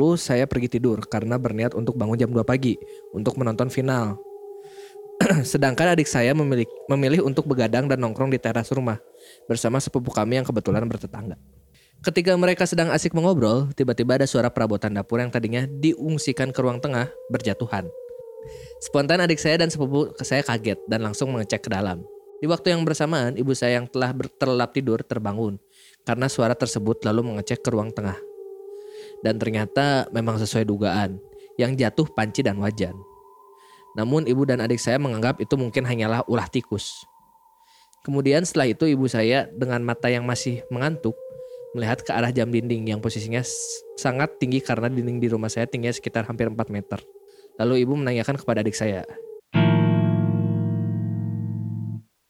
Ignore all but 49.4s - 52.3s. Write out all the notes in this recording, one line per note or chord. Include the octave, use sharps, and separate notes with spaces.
A2 D#3 F3 A#3 E4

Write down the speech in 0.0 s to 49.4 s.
saya pergi tidur karena berniat untuk bangun jam 2 pagi untuk menonton final. Sedangkan adik saya memilih, memilih untuk begadang dan nongkrong di teras rumah bersama sepupu kami yang kebetulan bertetangga. Ketika mereka sedang asik mengobrol, tiba-tiba ada suara perabotan dapur yang tadinya diungsikan ke ruang tengah berjatuhan. Spontan adik saya dan sepupu saya kaget dan langsung mengecek ke dalam. Di waktu yang bersamaan, ibu saya yang telah terlelap tidur terbangun karena suara tersebut lalu mengecek ke ruang tengah. Dan ternyata memang sesuai dugaan, yang jatuh panci dan wajan. Namun ibu dan adik saya menganggap itu mungkin hanyalah ulah tikus. Kemudian setelah itu ibu saya dengan mata yang masih mengantuk melihat ke arah jam dinding yang posisinya sangat tinggi karena dinding di rumah saya tingginya sekitar hampir 4 meter. Lalu ibu menanyakan kepada adik saya,